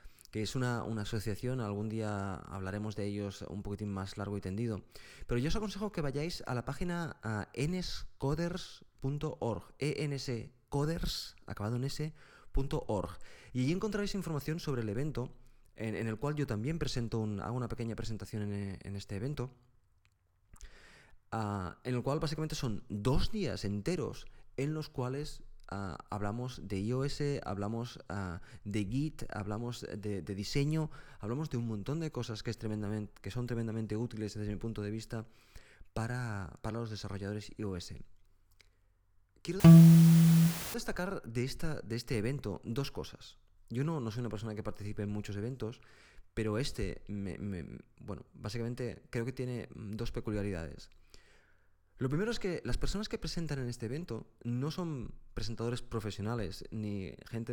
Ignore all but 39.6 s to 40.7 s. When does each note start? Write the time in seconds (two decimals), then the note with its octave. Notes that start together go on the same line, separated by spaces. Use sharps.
39.64 E3